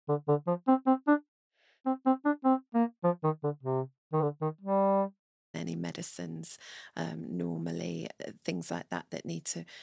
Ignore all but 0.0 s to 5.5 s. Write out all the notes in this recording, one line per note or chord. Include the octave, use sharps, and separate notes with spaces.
D3
D3
F3
C4
C4
D4
C4
C4
D4
C4
A#3
F3
D#3
D3
C3
D#3
D3
D#3
G3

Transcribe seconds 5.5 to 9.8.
any medicines um, normally, uh, things like that that need to